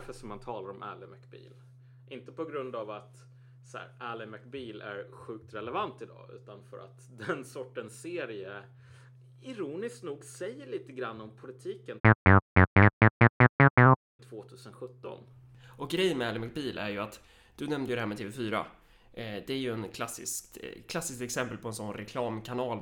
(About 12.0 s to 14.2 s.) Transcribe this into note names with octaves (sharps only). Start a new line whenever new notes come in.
A2
F#2
G2
F#2
G2
G#2
A2
A#2
B2
C#3
B2
C3